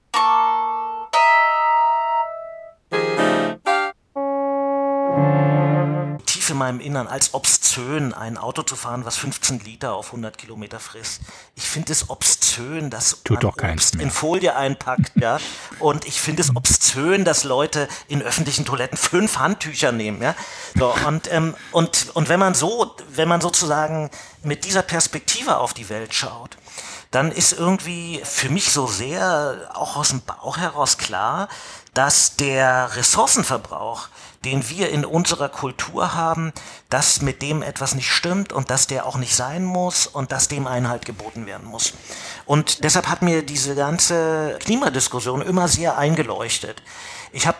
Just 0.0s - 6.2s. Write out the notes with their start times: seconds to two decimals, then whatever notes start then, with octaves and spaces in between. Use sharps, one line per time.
0.14 A#3 A4 C#6
1.13 D#5 E5 A#5
2.92 D#3 F3 G4 G#4
3.17 C#3 F3 G3 A3 D#4
3.66 D4 G4 F5
4.16 C#4
5.09 D3 F3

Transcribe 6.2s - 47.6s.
tief in meinem Innern, als obszön, ein Auto zu fahren, was 15 Liter auf 100 Kilometer frisst. Ich finde es obszön, dass Tut man Obst in Folie einpackt, ja. Und ich finde es obszön, dass Leute in öffentlichen Toiletten fünf Handtücher nehmen, ja. So, und, ähm, und, und wenn man so, wenn man sozusagen mit dieser Perspektive auf die Welt schaut, dann ist irgendwie für mich so sehr auch aus dem Bauch heraus klar, dass der Ressourcenverbrauch den wir in unserer Kultur haben, dass mit dem etwas nicht stimmt und dass der auch nicht sein muss und dass dem Einhalt geboten werden muss. Und deshalb hat mir diese ganze Klimadiskussion immer sehr eingeleuchtet. Ich habe